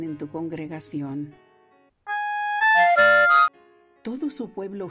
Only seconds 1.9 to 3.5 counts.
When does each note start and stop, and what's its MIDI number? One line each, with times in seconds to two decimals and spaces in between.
2.08 2.57 80
2.61 2.84 81
2.75 2.95 77
2.97 3.25 74
2.97 3.44 77
3.29 3.44 87